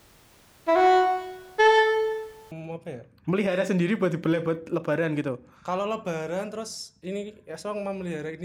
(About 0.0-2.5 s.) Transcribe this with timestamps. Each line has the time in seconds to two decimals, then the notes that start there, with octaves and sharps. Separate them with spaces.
0.68 E4
0.76 F#4
1.59 A4